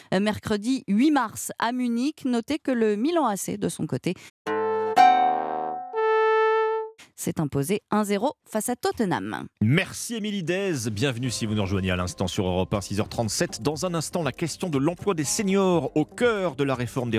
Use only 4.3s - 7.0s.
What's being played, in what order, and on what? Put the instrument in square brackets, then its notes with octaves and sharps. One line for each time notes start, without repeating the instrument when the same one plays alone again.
[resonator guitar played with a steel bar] G#2 [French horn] A4
[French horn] D#2 [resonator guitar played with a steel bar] C4 F#5 G5
[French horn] A4